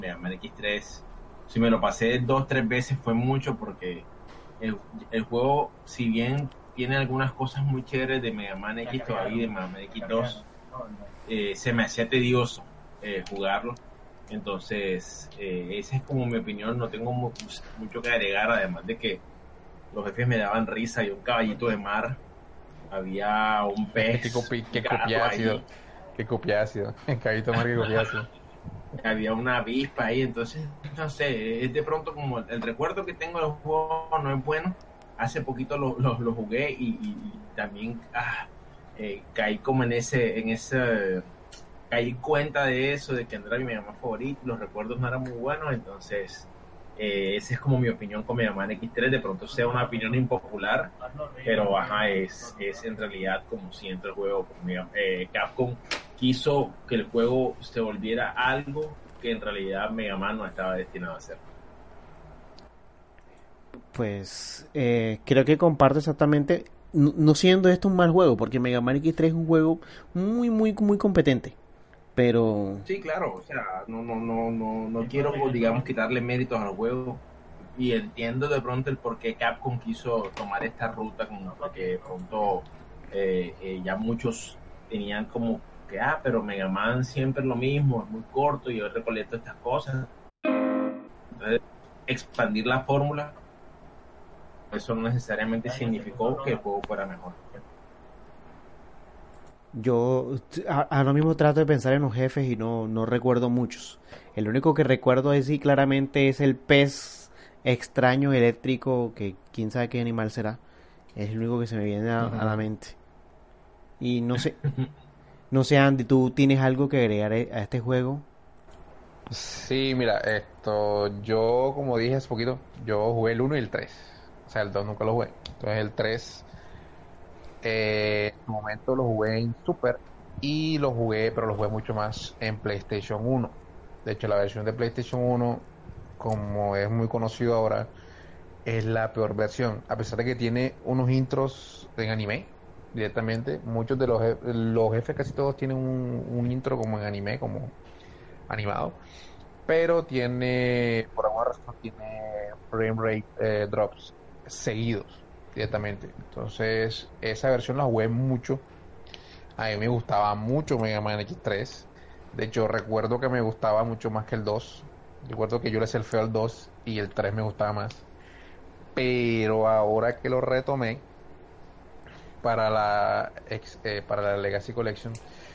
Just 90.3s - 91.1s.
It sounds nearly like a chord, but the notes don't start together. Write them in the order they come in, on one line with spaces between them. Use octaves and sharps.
D#4 C4 A2